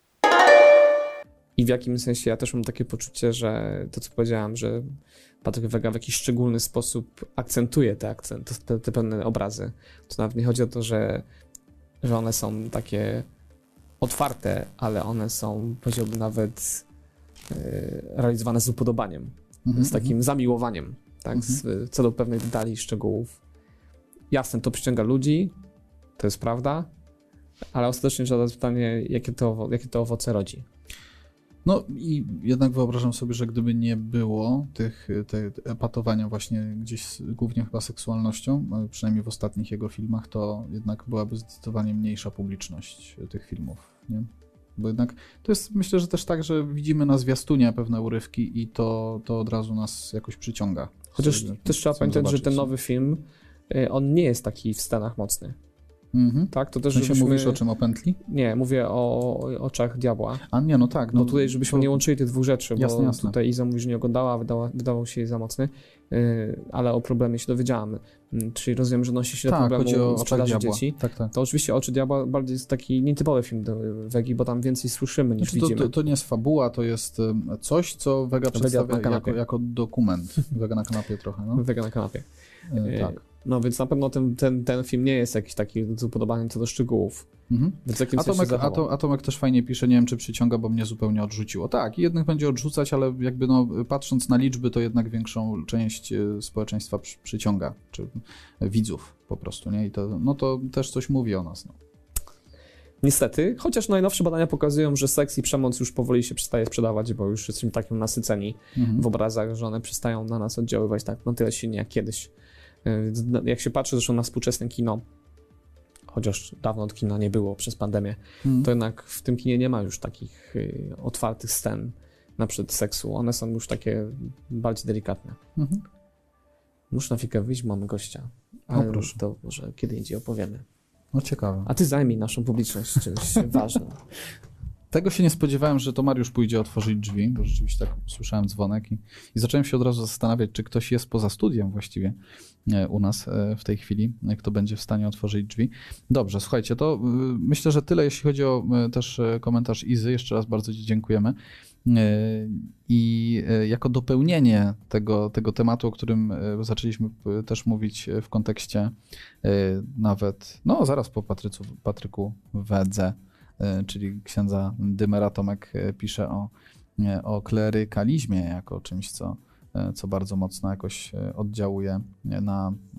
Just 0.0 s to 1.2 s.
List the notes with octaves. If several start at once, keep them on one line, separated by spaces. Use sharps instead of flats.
G#4
F4
F#4
D5